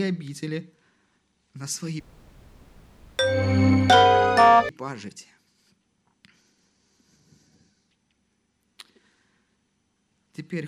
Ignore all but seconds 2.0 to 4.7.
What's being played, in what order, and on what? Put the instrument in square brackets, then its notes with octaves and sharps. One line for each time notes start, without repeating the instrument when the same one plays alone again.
[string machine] G2 C4 C#7 [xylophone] C5
[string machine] G#4 D#6 [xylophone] A#4 C5 [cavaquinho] F#5 B5
[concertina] A#3 [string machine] D5 [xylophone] A6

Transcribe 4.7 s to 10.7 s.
пажити. Теперь